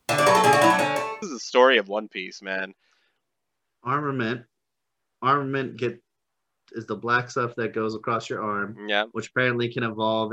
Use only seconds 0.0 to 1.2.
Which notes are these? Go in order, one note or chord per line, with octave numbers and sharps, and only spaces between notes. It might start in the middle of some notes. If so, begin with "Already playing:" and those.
D3 E5
D5
F#3 A3 B4
A4
D3 G#4
F#4
F#3 A3 E4
D4
D3 C#4
A3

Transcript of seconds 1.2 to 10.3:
is the story of One Piece, man. Armament. Armament get is the black stuff that goes across your arm, Yeah, which apparently can evolve